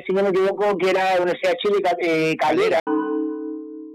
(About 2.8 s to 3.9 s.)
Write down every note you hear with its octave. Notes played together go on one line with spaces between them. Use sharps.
C#4 D#4 A4 B5 C6